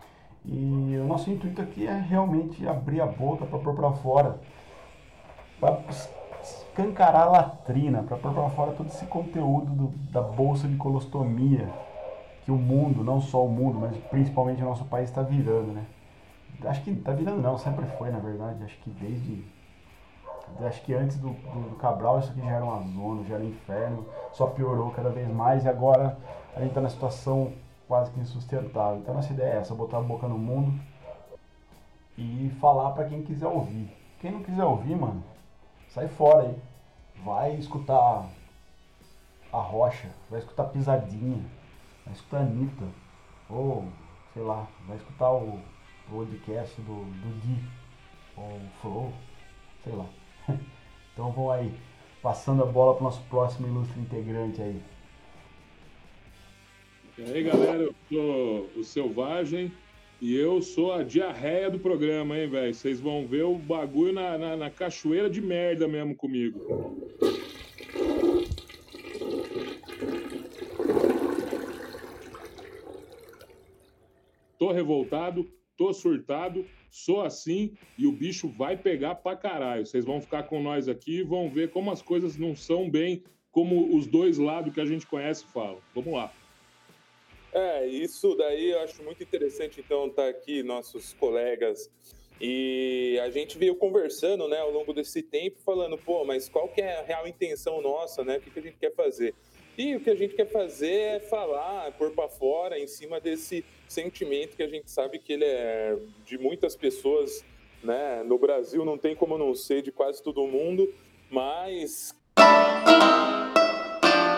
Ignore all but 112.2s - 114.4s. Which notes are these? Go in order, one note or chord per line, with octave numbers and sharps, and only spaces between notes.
A3 D4 E5 A5 B5
E4 A#4 E5 F5
G#3 C4
E5
F3 D4 G4 A5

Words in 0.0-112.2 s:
E o nosso intuito aqui é realmente abrir a boca para pôr para fora, para escancarar a latrina, para pôr para fora todo esse conteúdo do, da bolsa de colostomia que o mundo, não só o mundo, mas principalmente o nosso país está virando, né? Acho que está virando não, sempre foi na verdade, acho que desde acho que antes do, do, do, Cabral isso aqui já era uma zona, já era um inferno, só piorou cada vez mais e agora a gente está na situação quase que insustentável. Então nossa ideia é essa, botar a boca no mundo e falar para quem quiser ouvir. Quem não quiser ouvir, mano, sai fora aí. Vai escutar a Rocha, vai escutar Pisadinha, vai escutar Anitta, ou sei lá, vai escutar o podcast do, do Gui, ou Flow, sei lá. então vamos aí, passando a bola para o nosso próximo ilustre integrante aí. E aí, galera, eu sou o Selvagem e eu sou a diarreia do programa, hein, velho? Vocês vão ver o bagulho na, na, na, cachoeira de merda mesmo comigo. Tô revoltado, tô surtado, sou assim e o bicho vai pegar pra caralho. Vocês vão ficar com nós aqui e vão ver como as coisas não são bem como os dois lados que a gente conhece falam. Vamos lá. É, isso daí eu acho muito interessante, então, estar tá aqui, nossos colegas. E a gente veio conversando, né, ao longo desse tempo, falando, pô, mas qual que é a real intenção nossa, né? O que, que a gente quer fazer? E o que a gente quer fazer é falar, pôr para fora, em cima desse sentimento que a gente sabe que ele é de muitas pessoas, né? No Brasil não tem como não ser de quase todo mundo, mas